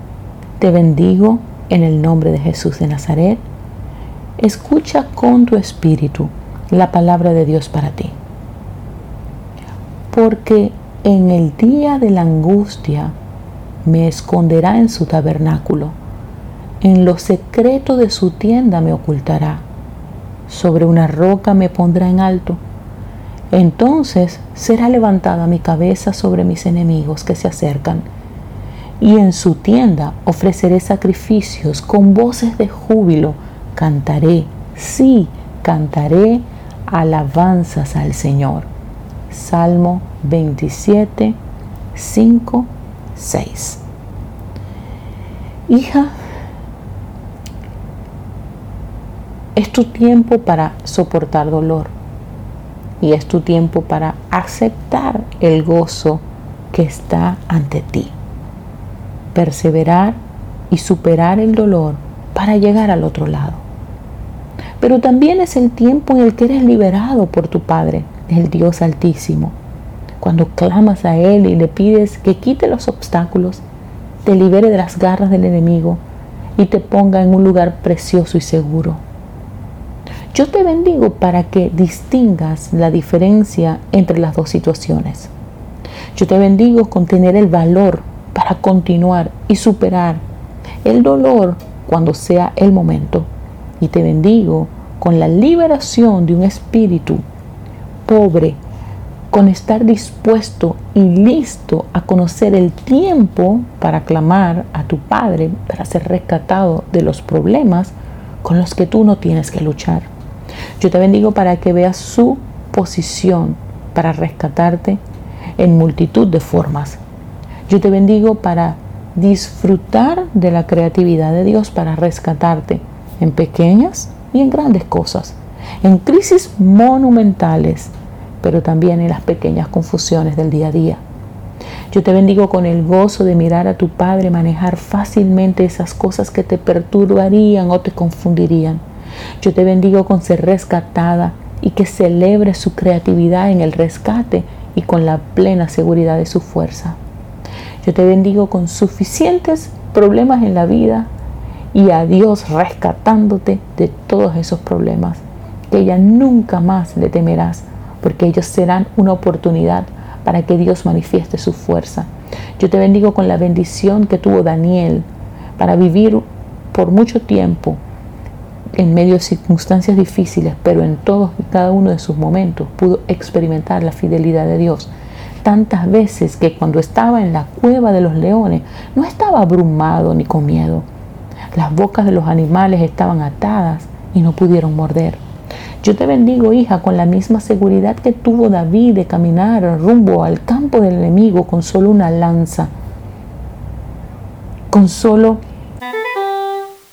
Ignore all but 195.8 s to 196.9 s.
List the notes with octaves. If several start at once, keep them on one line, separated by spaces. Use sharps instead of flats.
B3
A4
B4
G4